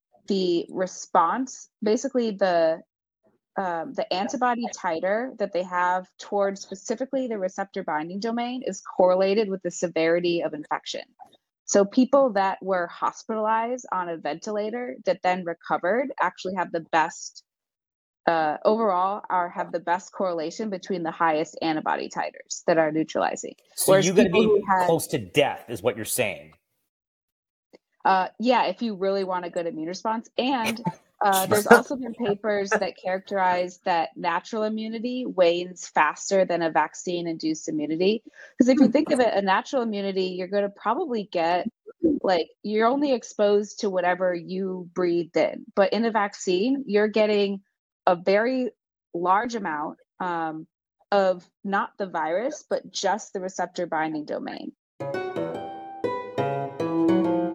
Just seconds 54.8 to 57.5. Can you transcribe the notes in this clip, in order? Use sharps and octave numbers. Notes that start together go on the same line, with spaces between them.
C#3
F#4
E2
G5
B4
C#3
E3
F#3
F3